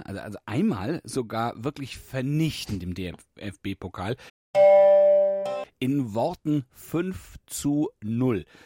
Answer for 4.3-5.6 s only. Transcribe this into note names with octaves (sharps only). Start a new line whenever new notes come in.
G3
C4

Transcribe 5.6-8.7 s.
in Worten 5 zu 0.